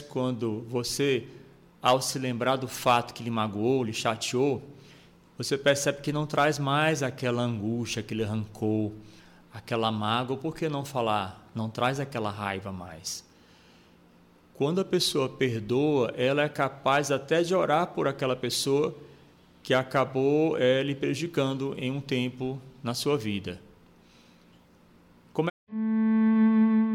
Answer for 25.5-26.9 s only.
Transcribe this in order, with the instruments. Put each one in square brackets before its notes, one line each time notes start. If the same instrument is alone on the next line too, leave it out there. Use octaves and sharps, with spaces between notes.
[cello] A3